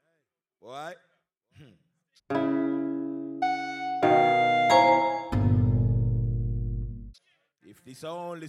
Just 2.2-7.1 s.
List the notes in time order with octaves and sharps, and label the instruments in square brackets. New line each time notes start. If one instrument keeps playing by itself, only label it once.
[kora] C#3 E4
[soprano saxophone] F#5
[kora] B2 D#3 [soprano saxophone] F5
[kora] E4 C#5 [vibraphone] C5 G#5 A#5
[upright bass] G1 A#2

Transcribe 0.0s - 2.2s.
boy. Hmm.